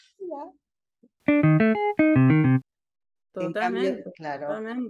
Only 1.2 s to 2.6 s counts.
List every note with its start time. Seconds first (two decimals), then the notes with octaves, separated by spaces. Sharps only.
1.28 D4
1.43 D#3
1.60 A3
1.75 G#4
1.99 D#4
2.16 C3
2.30 D#3
2.44 C3